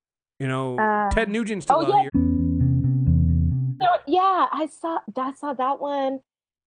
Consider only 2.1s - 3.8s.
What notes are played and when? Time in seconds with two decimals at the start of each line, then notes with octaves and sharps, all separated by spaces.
2.14 E2 B3 C#4
2.38 E2
2.60 C3
2.84 C3
3.07 E2
3.29 C3
3.51 C3